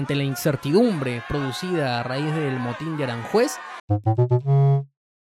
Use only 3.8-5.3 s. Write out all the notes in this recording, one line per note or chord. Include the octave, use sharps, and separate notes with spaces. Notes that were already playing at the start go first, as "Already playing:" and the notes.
G#2
A2
B2
B2
C#3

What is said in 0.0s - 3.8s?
ante la incertidumbre producida a raíz del motín de Aranjuez,